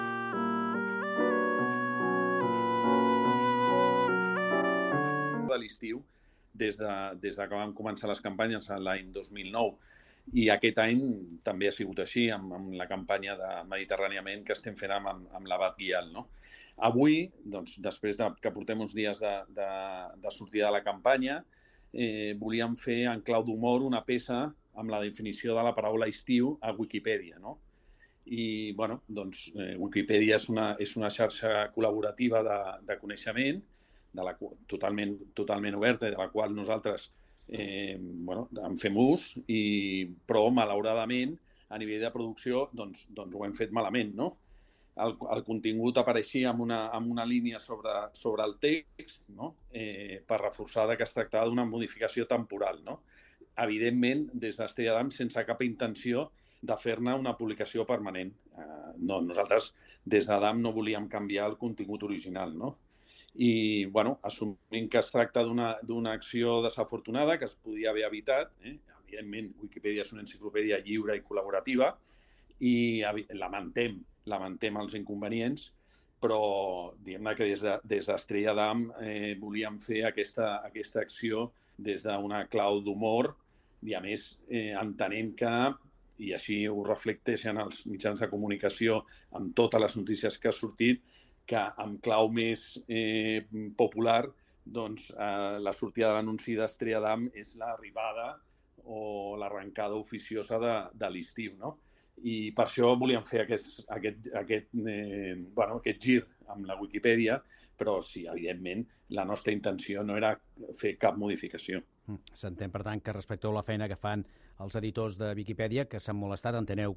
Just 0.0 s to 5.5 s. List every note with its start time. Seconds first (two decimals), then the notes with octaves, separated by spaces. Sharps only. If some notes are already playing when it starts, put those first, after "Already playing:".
Already playing: A#2 G4
0.33 G3 A#3 E4
0.74 G3 A#4
1.02 D5
1.16 A#3 D4 F#4 B4
1.31 C#5
1.58 B2
2.00 F#3 C#4 F#4
2.41 A#2 B4
2.84 A#3 C#4 F#4 C#5
3.25 B2
3.67 F#3 C#4 F#4 C#5
4.08 F#3 A#4
4.37 D5
4.50 C#4 E4 G4
4.63 D5
4.92 D3 C#5
5.33 A#3